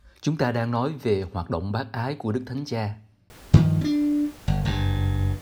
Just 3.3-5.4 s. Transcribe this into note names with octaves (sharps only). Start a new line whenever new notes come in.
G2 D#3 F3
C4 D4
G1
F#1 G2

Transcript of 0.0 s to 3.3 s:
Chúng ta đang nói về hoạt động bác ái của Đức Thánh Cha.